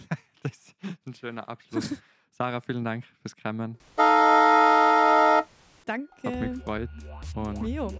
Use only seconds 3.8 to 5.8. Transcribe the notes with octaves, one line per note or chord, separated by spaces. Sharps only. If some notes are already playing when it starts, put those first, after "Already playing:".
D#4 A4 D#5 F5